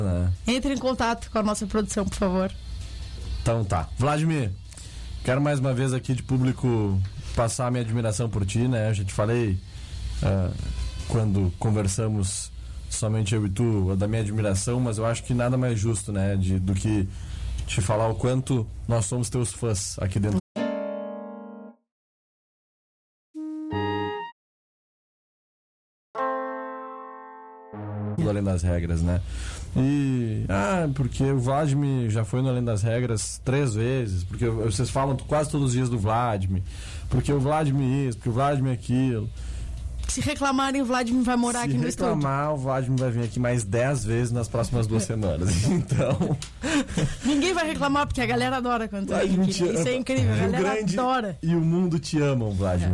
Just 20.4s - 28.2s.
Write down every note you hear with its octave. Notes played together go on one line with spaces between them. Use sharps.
G#3 A#3 C#4 A4 A#4 D5
D#4
G2 G#4 A#5
A3 C4
G#2